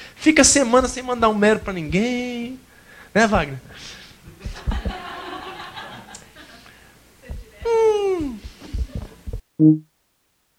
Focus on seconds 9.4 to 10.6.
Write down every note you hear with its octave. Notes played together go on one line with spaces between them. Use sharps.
D#3